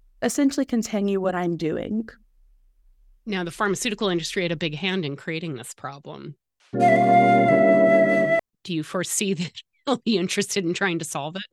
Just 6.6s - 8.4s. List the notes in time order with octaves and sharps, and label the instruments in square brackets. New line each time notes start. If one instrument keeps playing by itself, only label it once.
[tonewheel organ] B2 G3 A#3 C#4 F4
[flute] F5
E5
F5
[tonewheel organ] D3 G3 A#3 C#4 E4 [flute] E5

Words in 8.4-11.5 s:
Do you foresee that you'll be interested in trying to solve